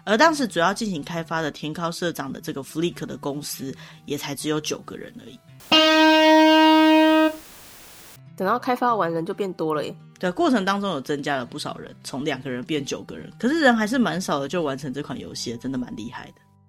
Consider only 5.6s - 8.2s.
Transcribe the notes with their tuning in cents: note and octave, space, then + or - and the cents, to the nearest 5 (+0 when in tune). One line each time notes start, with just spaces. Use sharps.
D#4 +15